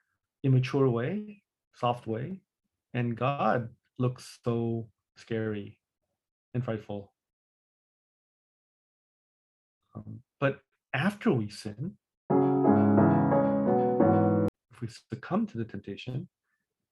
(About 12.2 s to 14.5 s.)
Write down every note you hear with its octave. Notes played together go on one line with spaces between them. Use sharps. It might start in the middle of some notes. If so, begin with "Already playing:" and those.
C#3 F#3 C#4 G#4
G#2 G#3 C#4 E4 G#4
E2 C#3 E3 C#4 E4
G#3 C#4 G#4 C#5
B2 F#3 B3
G#2 E3 B3 F#4 C#5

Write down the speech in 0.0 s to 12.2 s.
immature way, soft way, and God looks so scary and frightful. Um, but after we sin,